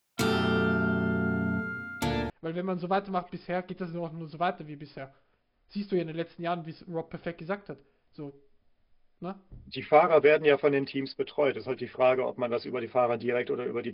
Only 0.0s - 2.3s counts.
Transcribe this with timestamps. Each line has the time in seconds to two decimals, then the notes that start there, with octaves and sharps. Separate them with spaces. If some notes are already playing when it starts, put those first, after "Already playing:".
0.19 F#2 B2 A3 G4 F5
2.02 D2 A#2 D4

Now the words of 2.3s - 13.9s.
Weil wenn man so weitermacht bisher, geht das nur, nur so weiter wie bisher. Siehst du ja in den letzten Jahren, wie es Rob perfekt gesagt hat. So, Ne? Die Fahrer werden ja von den Teams betreut. Es ist halt die Frage, ob man das über die Fahrer direkt oder über die